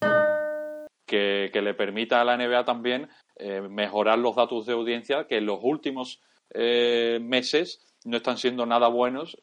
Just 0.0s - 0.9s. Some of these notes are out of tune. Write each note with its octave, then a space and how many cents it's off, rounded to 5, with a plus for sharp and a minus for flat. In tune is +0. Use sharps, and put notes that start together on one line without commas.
D#4 -45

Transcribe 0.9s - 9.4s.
que, le permita a la NBA también eh, mejorar los datos de audiencia que en los últimos eh, meses no están siendo nada buenos.